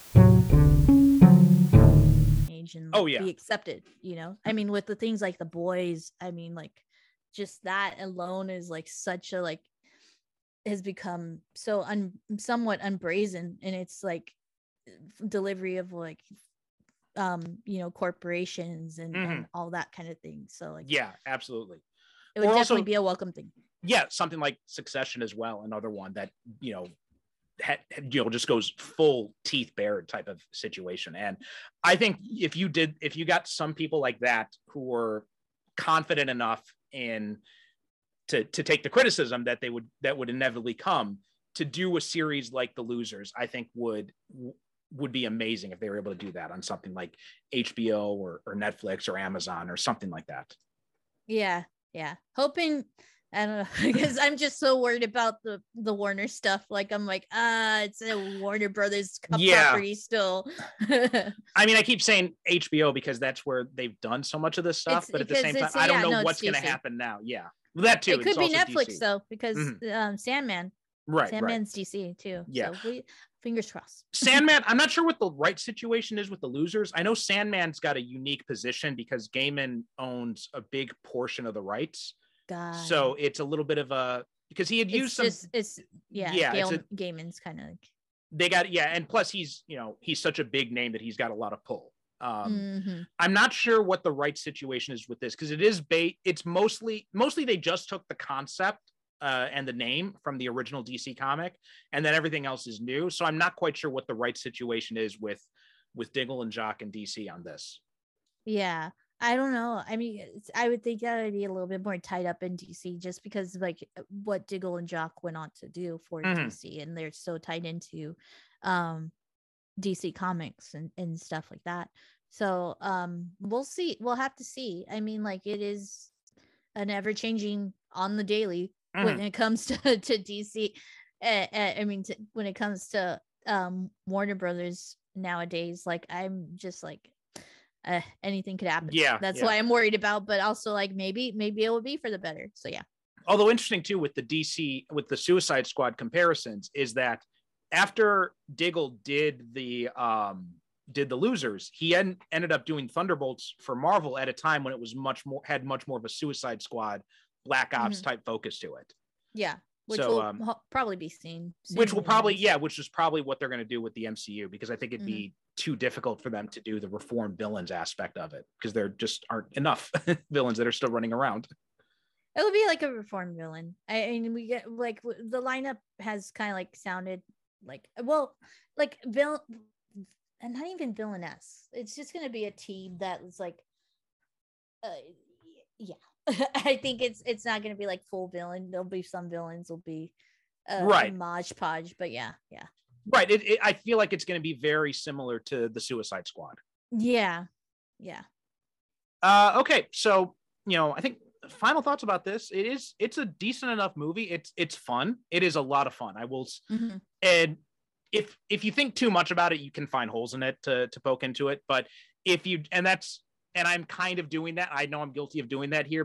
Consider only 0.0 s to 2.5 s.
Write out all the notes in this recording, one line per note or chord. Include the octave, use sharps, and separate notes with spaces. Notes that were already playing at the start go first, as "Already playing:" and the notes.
D#2 A2 C3 F#3
E1 C2 D3
C#4
D3 F3 F#3
D#1 D#2 A2 D3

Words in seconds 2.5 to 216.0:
age and Oh, yeah. be accepted you know i mean with the things like the boys i mean like just that alone is like such a like has become so un somewhat unbrazen and its like delivery of like um you know corporations and, and all that kind of thing so like Mm-hmm. Yeah, absolutely. it would or definitely also- be a welcome thing Yeah, something like Succession as well, another one that you know, had, you know, just goes full teeth bared type of situation. And I think if you did, if you got some people like that who were confident enough in to to take the criticism that they would that would inevitably come to do a series like The Losers, I think would would be amazing if they were able to do that on something like HBO or, or Netflix or Amazon or something like that. yeah yeah hoping i don't know because i'm just so worried about the the warner stuff like i'm like ah it's a warner brothers Yeah. property still I mean, I keep saying HBO because that's where they've done so much of this stuff, It's but at the same time, I don't yeah, know no, what's going to happen now. Yeah, well, that too. it could be netflix DC. though because Mhm. um sandman Right, right. sandman's dc too Yeah. so we fingers crossed Sandman. I'm not sure what the right situation is with the losers. I know Sandman's got a unique position because Gaiman owns a big portion of the rights, God. so it's a little bit of a because he had it's used some. just it's yeah, Yeah, Gail, it's Gaiman's kind of like they got yeah, and plus he's you know he's such a big name that he's got a lot of pull. Um, mhm. I'm not sure what the right situation is with this because it is bait. It's mostly mostly they just took the concept uh, and the name from the original DC comic, and then everything else is new. So I'm not quite sure what the right situation is with with Diggle and Jock and DC on this. Yeah. I don't know. I mean, it's- I would think that would be a little bit more tied up in DC just because like what Diggle and Jock went on to do for Mhm. DC and they're so tied into um DC comics and, and stuff like that. So um we'll see. We'll have to see. I mean, like it is an ever changing on the daily when it comes to, to DC. Uh, uh, I mean, to, when it comes to um Warner Brothers nowadays, like I'm just like uh, anything could happen. Yeah, that's yeah. why I'm worried about. But also, like maybe maybe it will be for the better. So yeah, although interesting too with the DC with the Suicide Squad comparisons is that after Diggle did the um did the losers, he en- ended up doing Thunderbolts for Marvel at a time when it was much more had much more of a Suicide Squad Black Ops Mhm. type focus to it. yeah, which So, will um, probably be seen. which will probably yeah which is probably what they're going to do with the mcu because i think it'd be too difficult for them to do the reform villains aspect of it because there just aren't enough villains that are still running around It would be like a reform villain. I, mean, we get like w- the lineup has kind of like sounded like well, like villain, and not even villainess. It's just gonna be a team that's like, uh, yeah. I think it's it's not gonna be like full villain. There'll be some villains will be uh, Right. Modge podge, but yeah, yeah, right it, it, i feel like it's going to be very similar to the suicide squad yeah, yeah. uh okay so you know i think final thoughts about this it is it's a decent enough movie it's it's fun it is a lot of fun i will Mhm. and if if you think too much about it you can find holes in it to to poke into it but if you and that's and i'm kind of doing that i know i'm guilty of doing that here